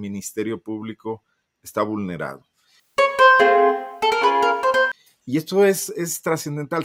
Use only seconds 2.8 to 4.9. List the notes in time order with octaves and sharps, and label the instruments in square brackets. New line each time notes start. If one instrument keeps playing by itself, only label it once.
[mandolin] C#5
C5
A3 C4 F4 G#4
A4
A#4
C#4 F4 G#4 B4
A#4
C5
C5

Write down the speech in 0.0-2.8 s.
Ministerio Público, está vulnerado.